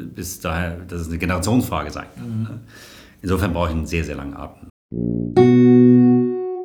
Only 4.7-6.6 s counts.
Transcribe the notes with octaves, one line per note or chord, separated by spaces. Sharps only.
A#1
B2 F#4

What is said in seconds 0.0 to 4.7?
bis daher, dass es eine Generationsfrage sein kann. Insofern brauche ich einen sehr, sehr langen Atem.